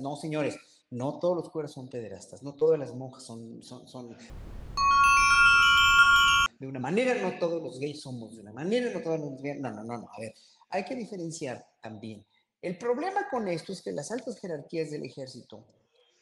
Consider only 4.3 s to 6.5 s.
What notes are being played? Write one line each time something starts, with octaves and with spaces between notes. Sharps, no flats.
C#6
F6
E7
D7
F6
E6
F#7
G7
F6
F#7
F7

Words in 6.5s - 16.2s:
de una manera, no todos los gays somos de una manera, no todos los No, no, no, no. A ver, hay que diferenciar también. El problema con esto es que las altas jerarquías del ejército